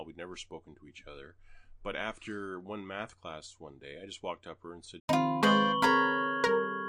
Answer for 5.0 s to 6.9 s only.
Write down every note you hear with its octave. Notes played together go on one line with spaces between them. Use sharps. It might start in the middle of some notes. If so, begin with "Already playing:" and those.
D#3 F3 C4 D#4 F4 B5
G#3 F4 B4 C5 D5 C#6 F#7 G7
C4 G#4 A#4 C#5 A#5 B5 F6 G#6
G3 A4 A#4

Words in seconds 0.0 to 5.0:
We'd never spoken to each other. But after one math class one day, I just walked up to her and said,